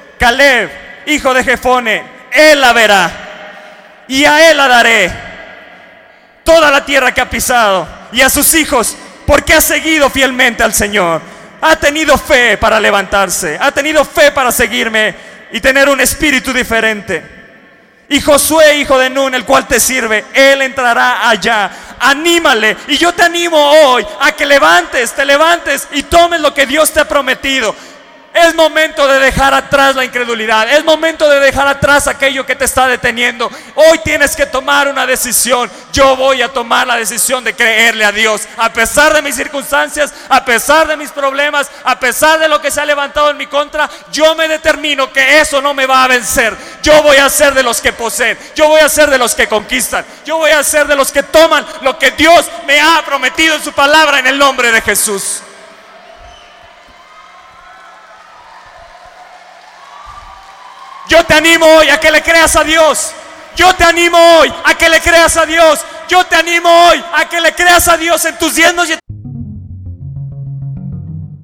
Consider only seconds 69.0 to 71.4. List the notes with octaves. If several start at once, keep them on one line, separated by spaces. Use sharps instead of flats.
G#2
C#3 B3
A#3
F#2
G#3
F#2
F#2
F2
C#3
C#3
C#3
C#3
C#3
C#3 F#3
F#2 F3
G2 D#3
D3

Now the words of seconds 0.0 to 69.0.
Caleb, hijo de Jefone, él la verá. Y a él la daré. Toda la tierra que ha pisado y a sus hijos porque ha seguido fielmente al Señor. Ha tenido fe para levantarse, ha tenido fe para seguirme y tener un espíritu diferente. Y Josué, hijo de Nun, el cual te sirve, él entrará allá. Anímale. Y yo te animo hoy a que levantes, te levantes y tomes lo que Dios te ha prometido. Es momento de dejar atrás la incredulidad. Es momento de dejar atrás aquello que te está deteniendo. Hoy tienes que tomar una decisión. Yo voy a tomar la decisión de creerle a Dios. A pesar de mis circunstancias, a pesar de mis problemas, a pesar de lo que se ha levantado en mi contra, yo me determino que eso no me va a vencer. Yo voy a ser de los que poseen. Yo voy a ser de los que conquistan. Yo voy a ser de los que toman lo que Dios me ha prometido en su palabra en el nombre de Jesús. Yo te animo hoy a que le creas a Dios. Yo te animo hoy a que le creas a Dios. Yo te animo hoy a que le creas a Dios en tus diezmos y en